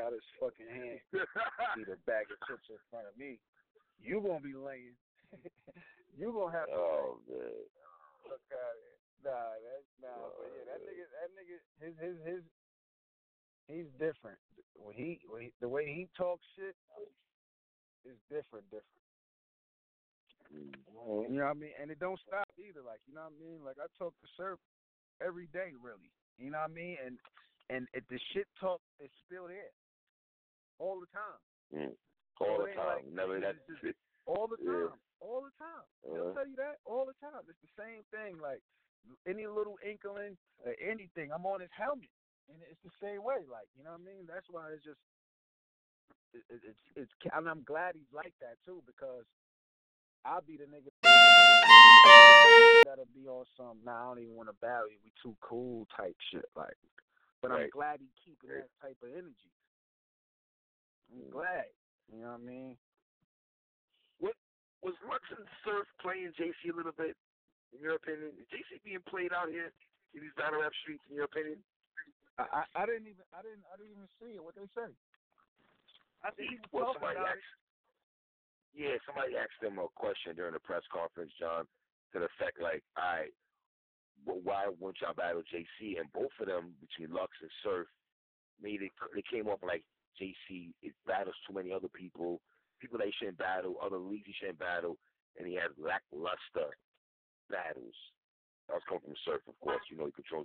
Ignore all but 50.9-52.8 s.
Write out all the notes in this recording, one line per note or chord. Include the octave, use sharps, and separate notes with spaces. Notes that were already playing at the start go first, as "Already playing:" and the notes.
F5
A#5 C6
D5 A#5
A#4